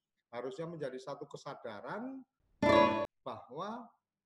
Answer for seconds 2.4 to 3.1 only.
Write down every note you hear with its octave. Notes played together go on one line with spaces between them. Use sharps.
D4 E4 B4 C#5 D5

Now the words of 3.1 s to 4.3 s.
bahwa